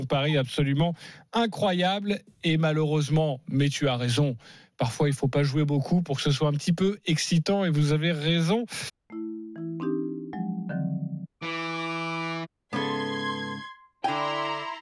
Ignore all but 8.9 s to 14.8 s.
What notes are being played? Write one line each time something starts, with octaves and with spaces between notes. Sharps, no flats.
A3 E4
E3 E4
C4 D4 D#4 G4
F3 F#3 G#3
D3 D#3 F3 F#3 C4
E3 D6
G#2 C#3 B3 A4 C6 G#6
D3 E4 G5 G#5 A#5 C6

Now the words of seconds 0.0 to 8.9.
pari absolument incroyable et malheureusement, mais tu as raison, parfois il faut pas jouer beaucoup pour que ce soit un petit peu excitant et vous avez raison.